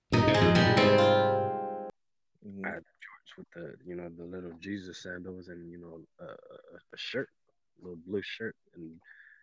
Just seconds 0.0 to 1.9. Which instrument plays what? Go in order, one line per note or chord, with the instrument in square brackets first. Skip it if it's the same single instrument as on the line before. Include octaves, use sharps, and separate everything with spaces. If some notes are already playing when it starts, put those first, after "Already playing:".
[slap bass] G2 A#2 [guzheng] D#4
[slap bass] G#2 C3
[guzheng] G#3
[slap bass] F2 G#2
[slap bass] G2 A#2 [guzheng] G3
[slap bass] A#2
[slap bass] G#2 C3 [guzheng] C4
[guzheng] F4